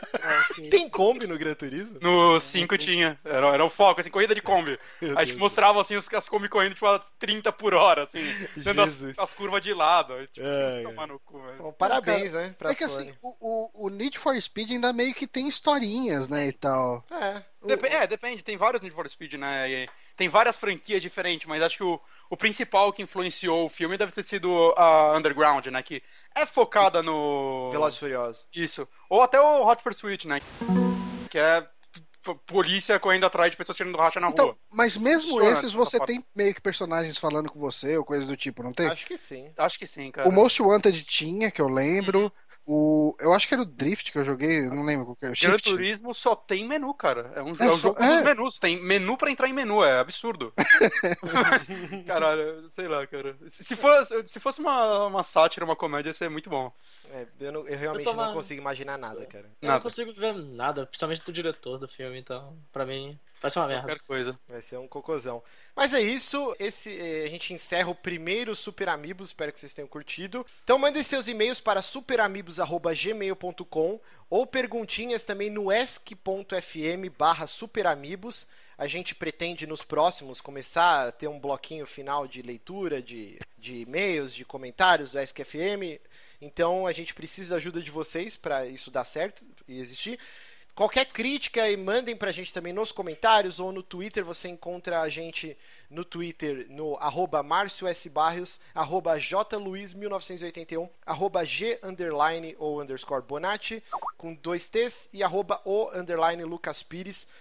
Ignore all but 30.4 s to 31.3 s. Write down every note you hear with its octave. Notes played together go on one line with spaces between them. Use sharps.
A#3
F#3
B3